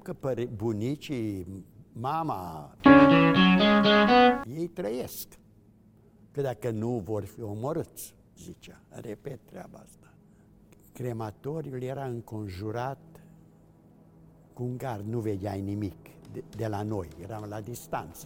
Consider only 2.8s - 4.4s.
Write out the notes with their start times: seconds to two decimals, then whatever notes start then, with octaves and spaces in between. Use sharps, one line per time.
2.86 D3 C#4
3.11 E3
3.36 F#3
3.60 G#3
3.85 G#3
4.08 B3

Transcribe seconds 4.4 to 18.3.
ei trăiesc. Că dacă nu vor fi omorâți, zicea. Repet treaba asta. Crematoriul era înconjurat cu un gard nu vedeai nimic de, de la noi, eram la distanță.